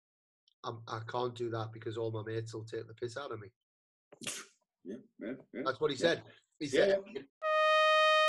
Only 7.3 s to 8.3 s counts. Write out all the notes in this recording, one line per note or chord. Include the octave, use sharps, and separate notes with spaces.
D#5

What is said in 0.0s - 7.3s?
"I can't do that because all my mates will take the piss out of me." Yeah, yeah, yeah. That's what he said. He said, yeah.